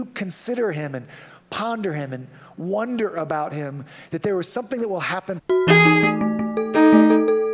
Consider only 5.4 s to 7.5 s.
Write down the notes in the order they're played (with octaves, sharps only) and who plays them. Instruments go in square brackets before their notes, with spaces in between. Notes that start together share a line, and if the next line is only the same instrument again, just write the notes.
[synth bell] F#4
[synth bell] E3 [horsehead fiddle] G#4
[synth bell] D#4
A3
A3
A3
A4
[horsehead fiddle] D#4 [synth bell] A4
[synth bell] A3
A4
A4